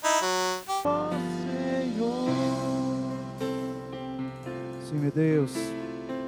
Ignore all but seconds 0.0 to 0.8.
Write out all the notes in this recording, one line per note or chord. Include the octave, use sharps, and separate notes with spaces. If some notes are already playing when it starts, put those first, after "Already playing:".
D#4 E4
F#3
G4